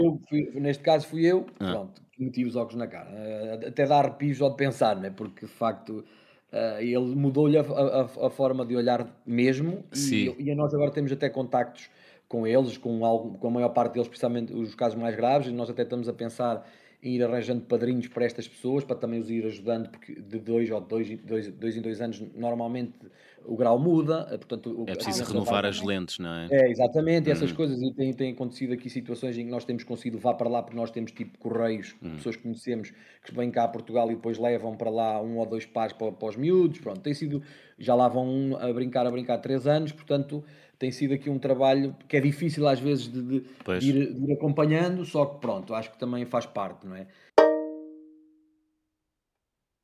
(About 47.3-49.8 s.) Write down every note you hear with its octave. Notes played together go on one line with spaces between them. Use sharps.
D#4 A#4 D5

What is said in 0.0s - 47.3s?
Eu, fui, neste caso fui eu, ah. pronto, que meti os óculos na cara, até dar arrepios só de pensar, né? porque de facto Uh, ele mudou-lhe a, a, a, forma de olhar mesmo. E, e, nós agora temos até contactos com eles, com, algo, com a maior parte deles, principalmente os casos mais graves, e nós até estamos a pensar ir arranjando padrinhos para estas pessoas, para também os ir ajudando, porque de dois ou dois, dois, dois em dois anos normalmente o grau muda, eh, portanto... É preciso renovar as lentes, não é? É, exatamente, hum. essas coisas, e tem, tem acontecido aqui situações em que nós temos conseguido levar para lá, porque nós temos tipo correios, hum. pessoas que conhecemos, que vêm cá a Portugal e depois levam para lá um ou dois pares para, para os miúdos, pronto, tem sido, já lá vão a brincar, a brincar três anos, portanto tem sido aqui um trabalho que é difícil às vezes de, de, de, ir, de ir, acompanhando, só que pronto, acho que também faz parte, não é?